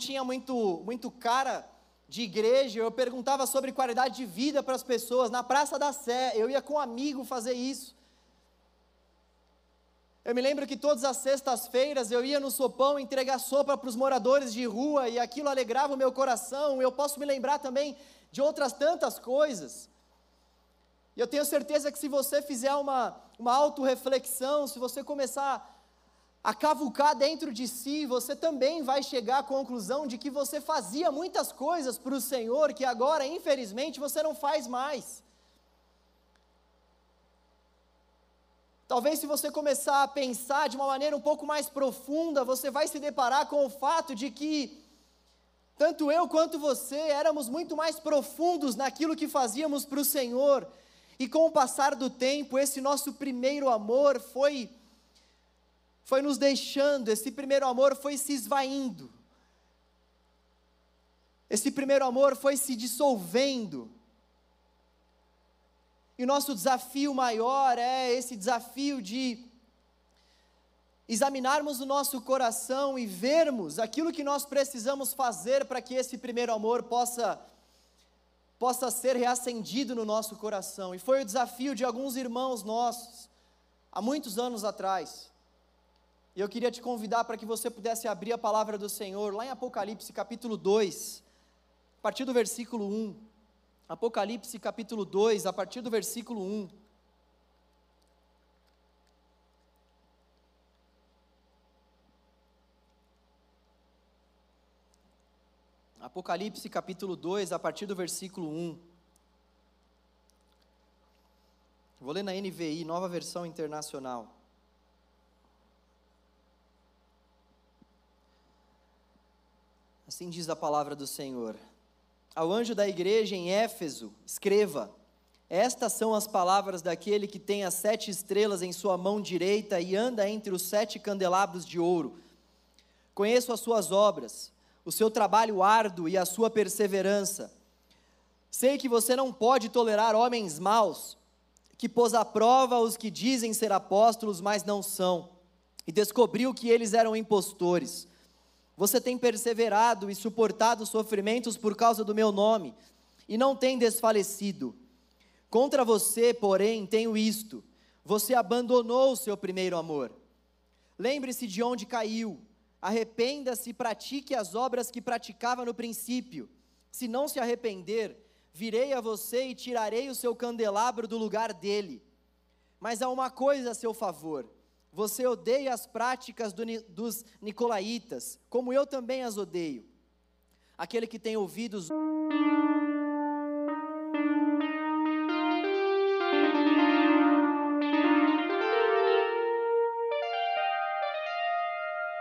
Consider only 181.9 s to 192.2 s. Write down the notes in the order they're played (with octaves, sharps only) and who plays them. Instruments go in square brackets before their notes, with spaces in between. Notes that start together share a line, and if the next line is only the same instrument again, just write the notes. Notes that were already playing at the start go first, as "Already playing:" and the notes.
Already playing: [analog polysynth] D#4
D4
D#4
D4
D#4
D#4
F4
F4
G4
G4
G4
G4
G4
F4
D4
D#4
D4
D#4
F4
D4
D4
D#4
F4
D4
D#4
F4
G4
A4
A#4
A#4
A4
A#4
D5
F5
G5
F5
D#5
D5
D#5
F5